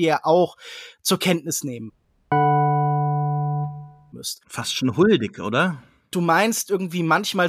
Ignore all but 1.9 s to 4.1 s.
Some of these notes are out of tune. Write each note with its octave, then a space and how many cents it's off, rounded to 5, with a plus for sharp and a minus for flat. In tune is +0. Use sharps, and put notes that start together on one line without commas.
D3 +0 F#5 +0 B5 +0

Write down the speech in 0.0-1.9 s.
ihr auch zur Kenntnis nehmen